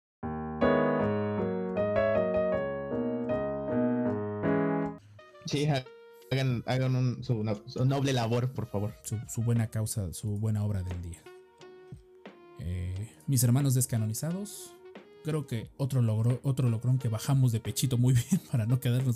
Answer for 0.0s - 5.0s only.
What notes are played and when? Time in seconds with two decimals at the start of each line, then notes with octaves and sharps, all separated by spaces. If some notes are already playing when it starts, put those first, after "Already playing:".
0.23 D#2
0.61 D#3 G#3 B3 E4 C#5
0.99 G#2
1.38 F#3 A#3
1.76 G#2 D#5
1.96 C#5 E5
2.15 F#3 A#3 D#5
2.34 D#5
2.52 C#2 C#5
2.91 B2 A#3 D#4
3.29 C#2 D#5
3.68 B2 A#3 D#4
4.05 G#2
4.43 E3 G#3 C#4